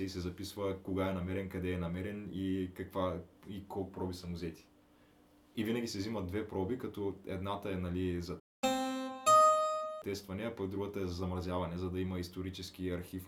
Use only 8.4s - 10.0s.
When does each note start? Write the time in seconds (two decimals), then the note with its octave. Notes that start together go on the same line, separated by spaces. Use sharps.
8.63 C4
9.27 D#5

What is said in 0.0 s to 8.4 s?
и се записва кога е намерен, къде е намерен и каква и колко проби са му взети. И винаги се взимат две проби, като едната е нали, за